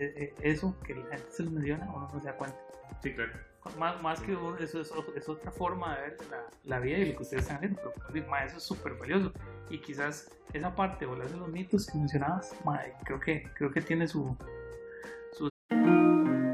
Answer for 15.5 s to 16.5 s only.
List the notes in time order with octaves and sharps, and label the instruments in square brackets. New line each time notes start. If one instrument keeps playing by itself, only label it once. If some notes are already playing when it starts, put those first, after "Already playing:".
[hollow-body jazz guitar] A#3 [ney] D#4
[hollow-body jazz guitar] F3 F4
[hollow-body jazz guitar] C3 [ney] D#5